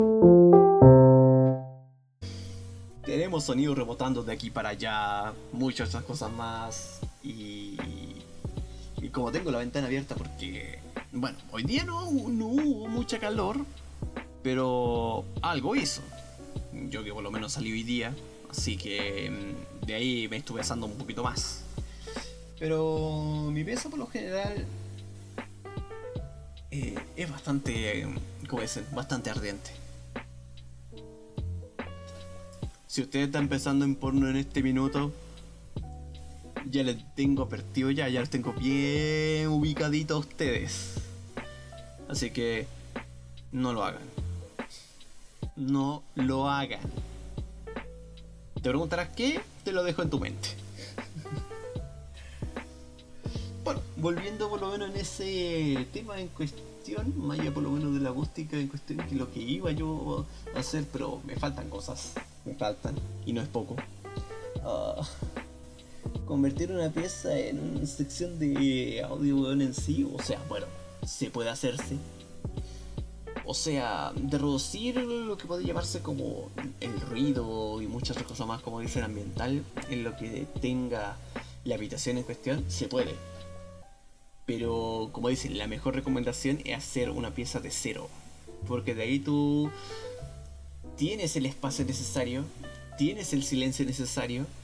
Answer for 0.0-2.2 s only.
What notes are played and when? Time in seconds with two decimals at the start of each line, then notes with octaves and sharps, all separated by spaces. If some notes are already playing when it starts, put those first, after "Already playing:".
Already playing: A3
0.22 F3
0.53 G4
0.82 C3